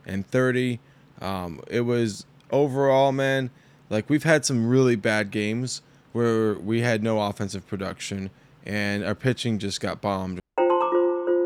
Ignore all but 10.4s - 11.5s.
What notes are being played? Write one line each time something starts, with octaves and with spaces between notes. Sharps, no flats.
F4 C5 G5 A#5
A5 C6
A#5 D6
F4 C5
F4 C5